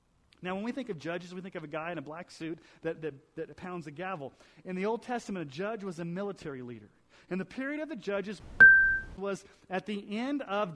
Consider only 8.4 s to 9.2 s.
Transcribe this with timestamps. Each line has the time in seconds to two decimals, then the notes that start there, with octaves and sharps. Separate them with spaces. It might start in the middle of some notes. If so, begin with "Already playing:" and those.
8.60 G6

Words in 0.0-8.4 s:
Now, when we think of judges, we think of a guy in a black suit that, that, that pounds a gavel. In the Old Testament, a judge was a military leader. And the period of the judges